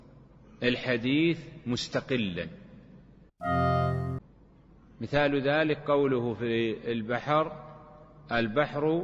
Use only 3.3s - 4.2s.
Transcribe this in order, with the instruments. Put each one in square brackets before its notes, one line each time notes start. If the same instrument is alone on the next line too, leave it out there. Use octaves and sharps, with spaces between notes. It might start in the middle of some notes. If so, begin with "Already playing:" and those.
[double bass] F2 C3 [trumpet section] D#5 F5